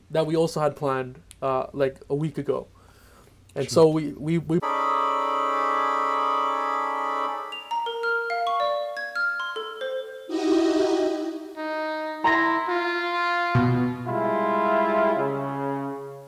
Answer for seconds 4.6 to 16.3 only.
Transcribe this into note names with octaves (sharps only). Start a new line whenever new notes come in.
C#4 D#4 G#4 A4 D5 B5
F7
A#5
A#4
F6
F5
C#6
D5
G#6
F6
C6
A4
C5
D#4 E4 F#4 G4 D#5
D#4
E4 A#5 C6 A#6
F4
B2
G3 G#3 E4 F4
C#3